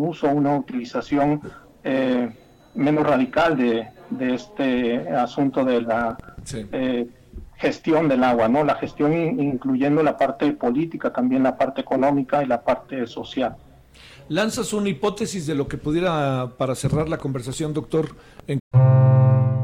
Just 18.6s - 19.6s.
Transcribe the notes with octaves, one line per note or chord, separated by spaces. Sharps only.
A2 C3